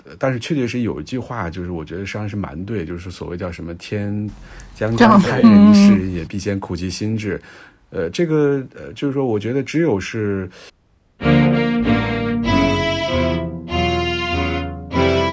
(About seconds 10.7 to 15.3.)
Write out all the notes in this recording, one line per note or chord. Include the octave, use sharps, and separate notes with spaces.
D2 D3 F3 A#3
A#3
A1 G2 D3 A#3
G1 F#2 C#3 E4
E2 C3 F3
E2 B2 F#3 F4
E2 C#3 F#3
F2 C3 E3 G3 E4